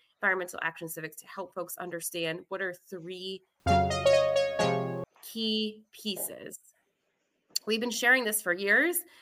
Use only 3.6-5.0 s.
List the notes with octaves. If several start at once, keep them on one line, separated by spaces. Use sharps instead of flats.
F2 C#3 F#3 F5
D#5
C#5
D#5
C#5
C3 F3 G#3 C#5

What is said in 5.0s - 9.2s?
key pieces. We've been sharing this for years.